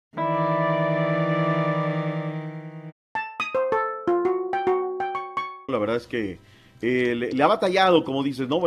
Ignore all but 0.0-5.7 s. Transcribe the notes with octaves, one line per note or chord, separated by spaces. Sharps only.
D#3 E3 E4 D5
A5
D#6
C5
A4
F4
F#4
G5
F#4
G5
C#6
C#6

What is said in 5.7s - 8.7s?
La verdad es que eh, le, le ha batallado, como dices, ¿no?